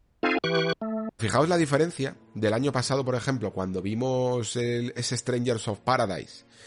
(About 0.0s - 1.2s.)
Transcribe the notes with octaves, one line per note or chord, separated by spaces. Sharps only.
C4 D#4 F4 A4 F5 G#5
E3 G4 C#6 F#6
A3